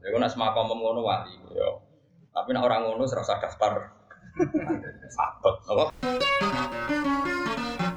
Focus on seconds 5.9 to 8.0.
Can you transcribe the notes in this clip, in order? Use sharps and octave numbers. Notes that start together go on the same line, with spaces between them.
B3
C#5
G3
B2
A#2
D4
C#4
F4
A3
A#3
F3